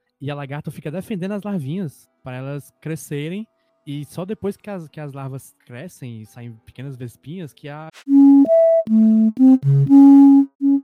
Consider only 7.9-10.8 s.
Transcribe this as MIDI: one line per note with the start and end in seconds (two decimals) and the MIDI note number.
8.08 8.43 61
8.47 8.80 76
8.88 9.28 57
9.38 9.54 60
9.64 9.87 49
9.88 10.39 61
10.61 10.75 61